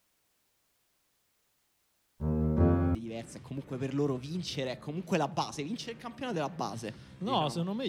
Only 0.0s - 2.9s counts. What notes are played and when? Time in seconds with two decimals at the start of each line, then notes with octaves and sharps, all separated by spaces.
2.21 D#2
2.57 F2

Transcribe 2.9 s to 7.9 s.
diversa. E comunque per loro vincere è comunque la base. Vincere il campionato è la base. No, diciamo. secondo me